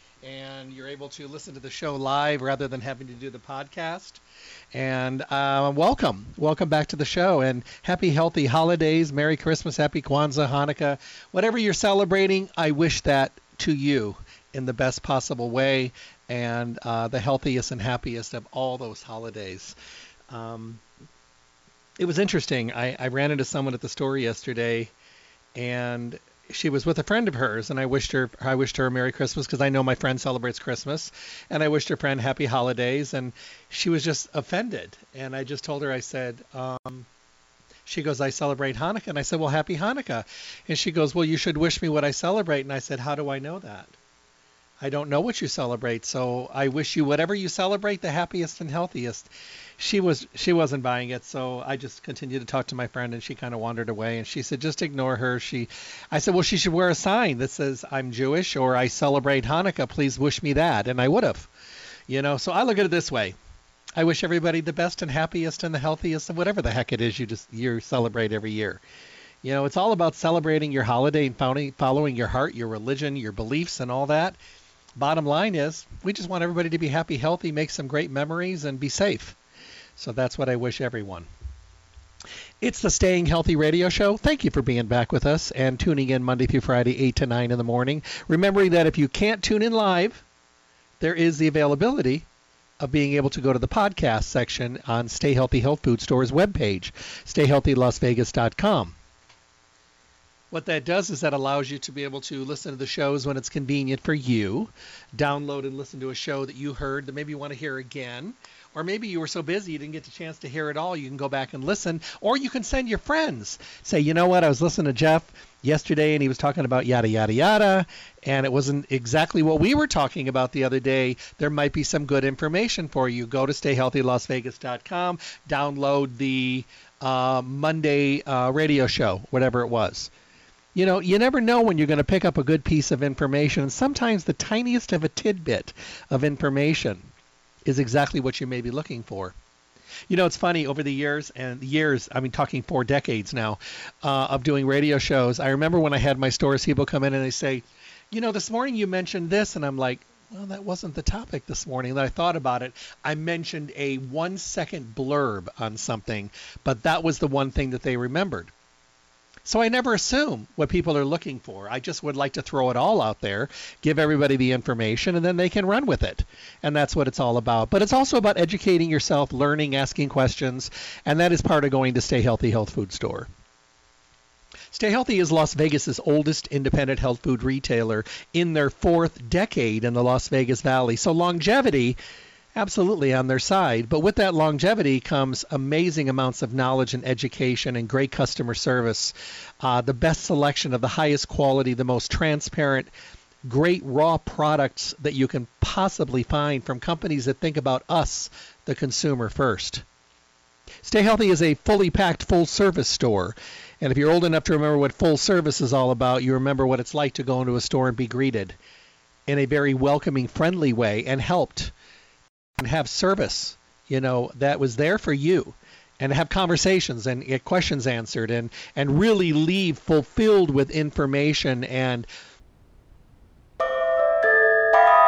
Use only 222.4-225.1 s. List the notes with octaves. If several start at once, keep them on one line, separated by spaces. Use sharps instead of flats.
C5 E5 D6
D5 E6
A4 E5 G#6 A6
E5 F5 G5 B5 D6
D#6